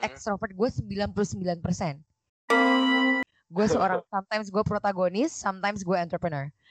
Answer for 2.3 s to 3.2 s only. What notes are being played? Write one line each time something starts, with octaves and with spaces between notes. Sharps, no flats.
A#3 C4 B5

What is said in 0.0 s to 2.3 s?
ekstrovert gue 99%.